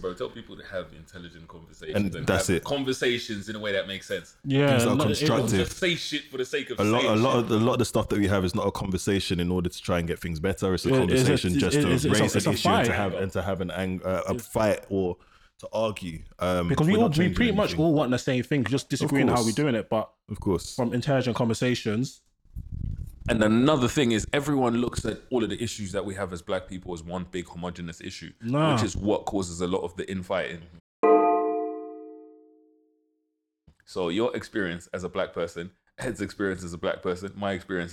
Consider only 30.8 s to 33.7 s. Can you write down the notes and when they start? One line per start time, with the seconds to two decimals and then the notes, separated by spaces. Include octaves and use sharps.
31.03 D#4 F#4 A4 F5 C6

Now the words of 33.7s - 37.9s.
So your experience as a black person, Ed's experience as a black person, my experience